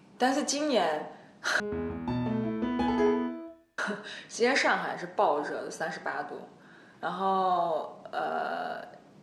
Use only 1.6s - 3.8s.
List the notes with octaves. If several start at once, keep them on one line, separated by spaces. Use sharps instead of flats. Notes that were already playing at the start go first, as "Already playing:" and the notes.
Already playing: G#3
E2
E2
B2 A5
A3
E4
B3
B3 G#5
A4
E4 G#4
A4